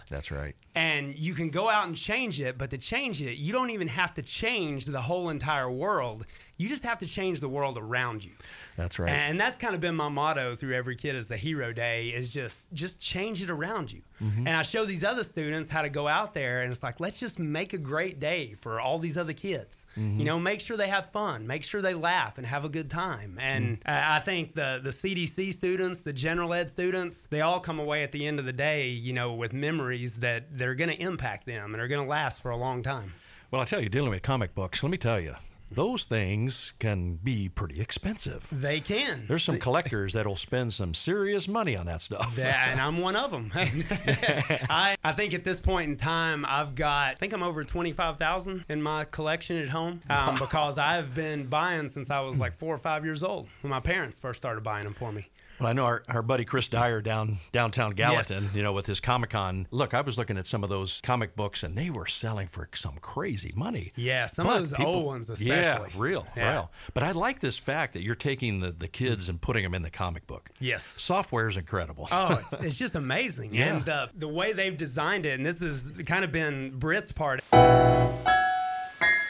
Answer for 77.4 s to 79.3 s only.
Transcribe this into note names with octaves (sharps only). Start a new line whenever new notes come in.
A#1 B2 E4 B4 F#5 G5
F#5 E6 G#6
G#6 A#6 C7